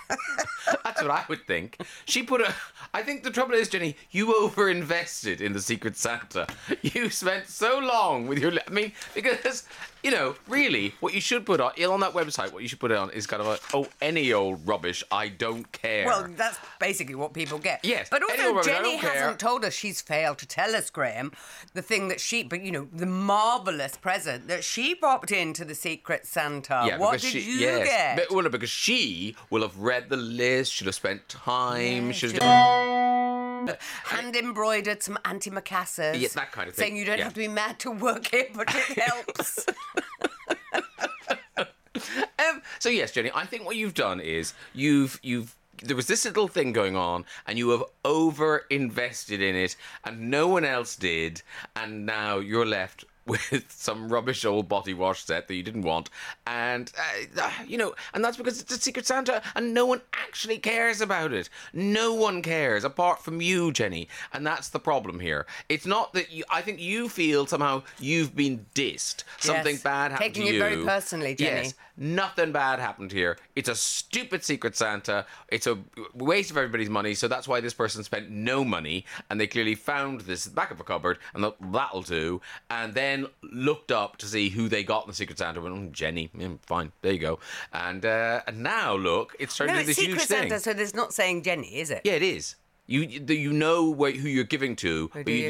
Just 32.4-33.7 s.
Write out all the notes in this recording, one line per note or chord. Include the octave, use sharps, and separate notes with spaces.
B3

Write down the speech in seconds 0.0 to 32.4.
That's what I would think. She put a. I think the trouble is, Jenny, you overinvested in the Secret Santa. You spent so long with your. I mean, because you know, really, what you should put on on that website, what you should put on is kind of a oh any old rubbish. I don't care. Well, that's basically what people get. Yes, But also, rubbish, Jenny don't care. hasn't told us she's failed to tell us, Graham, the thing that she, but you know, the marvellous present that she popped into the Secret Santa. Yeah, what did she, you yes, get? But, well, because she will have read the list, should have spent time, should She'll